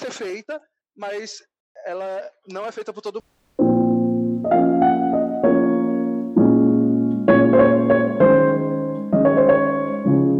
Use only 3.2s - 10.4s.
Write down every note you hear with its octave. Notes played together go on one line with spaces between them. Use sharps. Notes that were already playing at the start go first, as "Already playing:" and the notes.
A#2 F3 C4
D#5
F3 A#3 C#4 F5
F#5
D#5
F3 A#3 C#4 C#5
A#2 G#3 C#4
A#2 G#3 C#4 C#5
C5
C#5
C#5
D#3 G#3 C#4 C5
D#3 G#3 C#4 D#5
C#5
C5
C#5
C#3 F3 G#3 C#4